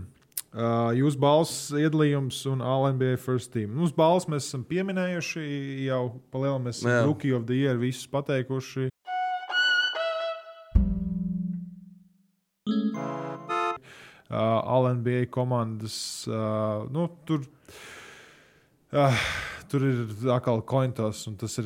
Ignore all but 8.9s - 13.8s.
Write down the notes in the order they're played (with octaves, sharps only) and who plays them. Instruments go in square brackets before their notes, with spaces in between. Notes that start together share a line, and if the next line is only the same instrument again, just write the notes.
[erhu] F#5
F#6
E5
[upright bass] F3 G3
[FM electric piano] G#3 A3 C#4
[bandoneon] C#3 E3 [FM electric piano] C6
[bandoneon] F4 A4 D#6